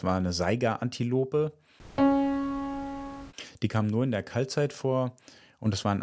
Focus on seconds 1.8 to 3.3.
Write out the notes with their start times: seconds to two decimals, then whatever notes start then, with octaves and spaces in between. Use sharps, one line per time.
1.98 C#4